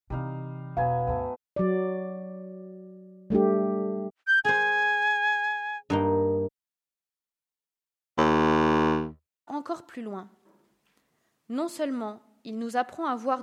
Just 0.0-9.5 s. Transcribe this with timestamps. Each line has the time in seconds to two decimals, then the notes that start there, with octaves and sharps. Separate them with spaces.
0.10 C3 E3 G3 D#4 F5
0.77 E1 F#3 B3 F5 G#5
1.07 D2 G2 A3 B3
1.56 F#3 D5
3.30 G3 A3 D4 G4
4.27 G6
4.45 G#4 C5 G#5
5.90 G2 A#3 D#4
8.18 D#2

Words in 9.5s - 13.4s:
encore plus loin. Non seulement il nous apprend à voir